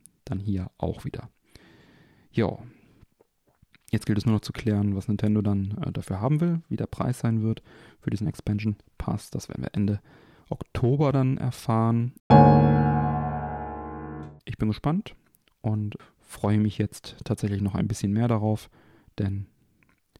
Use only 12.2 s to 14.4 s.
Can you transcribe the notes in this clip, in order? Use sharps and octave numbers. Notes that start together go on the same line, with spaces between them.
D2 G#2 A#3 C#5 G#5